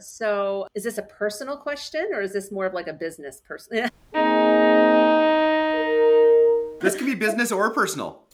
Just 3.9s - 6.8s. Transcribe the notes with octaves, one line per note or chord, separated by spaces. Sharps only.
A#3 C4 D#4 G#4
A#4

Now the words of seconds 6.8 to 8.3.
this can be business or personal.